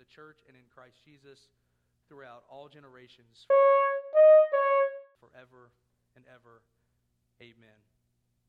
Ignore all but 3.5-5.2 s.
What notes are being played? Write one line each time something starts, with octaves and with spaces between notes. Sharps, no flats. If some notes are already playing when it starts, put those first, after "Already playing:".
Already playing: C#5
D#5
C#5